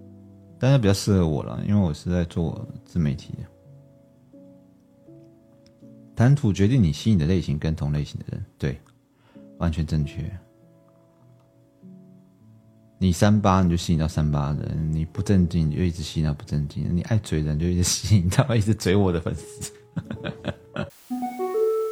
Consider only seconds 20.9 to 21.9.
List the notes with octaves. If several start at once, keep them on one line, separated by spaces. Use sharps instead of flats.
B3
F#5
F#4
A4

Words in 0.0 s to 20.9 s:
但是比较适合我了，因为我是在做自媒体的。谈吐决定你吸引的类型跟同类型的人，对，完全正确。你三八你就吸引到三八人，你不正经你就一直吸引到不正经，你爱嘴人就一直吸引到一直嘴我的粉丝。